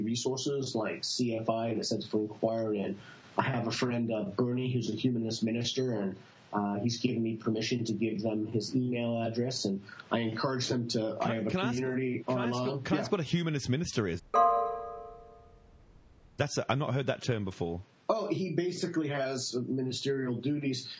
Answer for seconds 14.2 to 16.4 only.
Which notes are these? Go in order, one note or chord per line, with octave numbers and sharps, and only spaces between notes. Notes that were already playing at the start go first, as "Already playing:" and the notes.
A4 A#4 D5 F5 C6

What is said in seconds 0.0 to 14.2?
resources like CFI, and the Center for Inquiry, and I have a friend uh, Bernie, who's a humanist minister, and uh, he's given me permission to give them his email address, and I encourage them to. I have a Can I ask, community can I ask, online. can I ask what a humanist minister is?